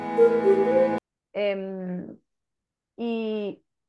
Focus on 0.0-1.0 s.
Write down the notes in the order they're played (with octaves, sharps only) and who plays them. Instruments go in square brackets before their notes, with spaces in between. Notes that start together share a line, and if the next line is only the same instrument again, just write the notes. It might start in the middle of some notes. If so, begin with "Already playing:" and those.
Already playing: [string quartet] A2 E3 G#3 B3
[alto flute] A#4
G4
B4
C5